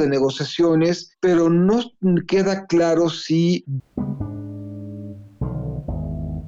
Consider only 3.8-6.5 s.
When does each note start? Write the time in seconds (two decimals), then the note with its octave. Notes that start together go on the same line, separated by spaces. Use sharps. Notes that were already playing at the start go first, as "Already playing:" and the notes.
3.97 C#3 G3 G#3 B3
4.19 G#2 D4
5.41 B1 D3 D#3 F3
5.88 G#1 E2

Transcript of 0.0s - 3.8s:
de negociaciones, pero no queda claro si